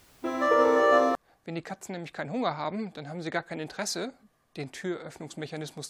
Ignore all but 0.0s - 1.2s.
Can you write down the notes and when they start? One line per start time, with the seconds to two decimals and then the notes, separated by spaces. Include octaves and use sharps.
0.24 C4 E4
0.41 D5
0.51 A#4
0.58 C4
0.65 A4
0.75 G4 D5
0.91 C4 F4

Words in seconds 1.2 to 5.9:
Wenn die Katzen nämlich keinen Hunger haben, dann haben sie gar kein Interesse, den Türöffnungsmechanismus